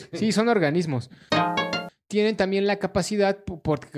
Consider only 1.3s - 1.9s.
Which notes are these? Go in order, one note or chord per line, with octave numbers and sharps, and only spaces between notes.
F3 G#3 D#4 D#5
C#5
F5